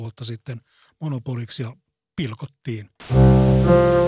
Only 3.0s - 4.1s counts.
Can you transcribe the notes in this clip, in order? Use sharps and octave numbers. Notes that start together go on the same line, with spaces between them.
C2
F3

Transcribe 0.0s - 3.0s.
vuotta sitten monopoliksi ja pilkottiin.